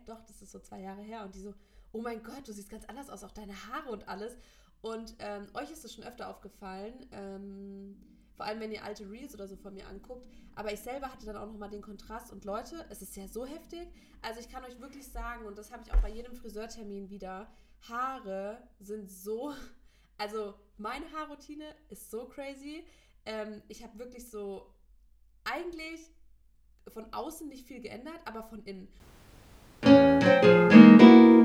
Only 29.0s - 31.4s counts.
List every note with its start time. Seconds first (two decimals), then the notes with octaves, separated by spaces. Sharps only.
29.83 E2 C#4
30.22 F#3 C5 G5
30.42 F3 G#4
30.70 E3 G#3 A#3 D#4
30.99 A#3 B3 E4 F#4